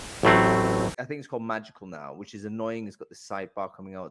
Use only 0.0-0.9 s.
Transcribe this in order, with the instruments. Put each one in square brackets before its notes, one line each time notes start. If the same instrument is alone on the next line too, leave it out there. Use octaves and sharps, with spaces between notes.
[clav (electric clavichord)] A1 A2 F#3 A3 C4